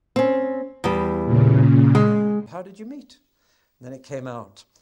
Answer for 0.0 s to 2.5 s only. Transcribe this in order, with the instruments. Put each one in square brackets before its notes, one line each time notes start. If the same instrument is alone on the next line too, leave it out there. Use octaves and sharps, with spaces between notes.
[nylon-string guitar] C4 C#4
E2 G3
[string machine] A#2 C#3
[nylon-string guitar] G#3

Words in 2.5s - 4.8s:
How did you meet? Then it came out.